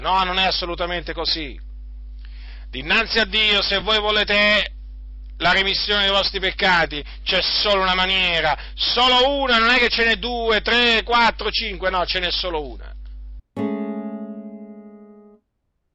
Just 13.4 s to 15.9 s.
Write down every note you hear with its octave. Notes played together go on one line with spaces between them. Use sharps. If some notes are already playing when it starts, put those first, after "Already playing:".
G#3 A3 C#4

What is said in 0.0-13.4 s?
No, non è assolutamente così. Dinanzi a Dio, se voi volete la remissione dei vostri peccati, c'è solo una maniera, solo una, non è che ce n'è due, tre, quattro, cinque, no, ce n'è solo una.